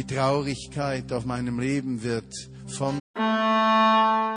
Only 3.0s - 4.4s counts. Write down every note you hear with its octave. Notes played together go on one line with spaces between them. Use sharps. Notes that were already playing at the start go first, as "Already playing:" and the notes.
A3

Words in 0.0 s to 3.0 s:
Traurigkeit auf meinem Leben wird von